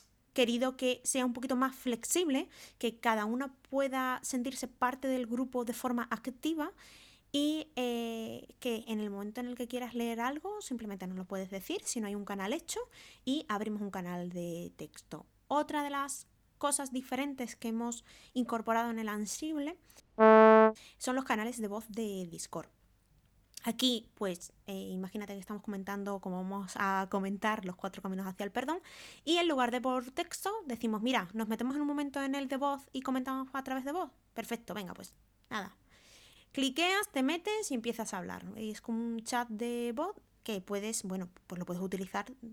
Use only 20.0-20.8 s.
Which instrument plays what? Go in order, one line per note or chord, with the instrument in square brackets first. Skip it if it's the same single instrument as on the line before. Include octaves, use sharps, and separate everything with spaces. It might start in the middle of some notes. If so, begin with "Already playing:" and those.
[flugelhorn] A3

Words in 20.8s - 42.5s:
son los canales de voz de Discord. Aquí, pues, eh, imagínate que estamos comentando como vamos a comentar los cuatro caminos hacia el perdón. Y en lugar de por texto, decimos, mira, nos metemos en un momento en el de voz y comentamos a través de voz. Perfecto, venga, pues nada. Cliqueas, te metes y empiezas a hablar. Es como un chat de voz que puedes, bueno, pues lo puedes utilizar